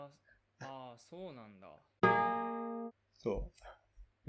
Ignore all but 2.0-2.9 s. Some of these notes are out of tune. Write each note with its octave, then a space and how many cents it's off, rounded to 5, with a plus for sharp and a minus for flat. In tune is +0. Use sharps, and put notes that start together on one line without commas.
A#3 -10 G#4 -25 D#5 -20